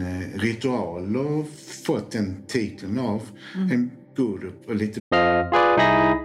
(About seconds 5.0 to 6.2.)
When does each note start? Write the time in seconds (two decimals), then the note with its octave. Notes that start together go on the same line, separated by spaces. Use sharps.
5.12 F2 F3 D#5 F5 F6
5.52 F4 G#4 B4 D5
5.77 C2 D#4 E4 G#4 B5 A#6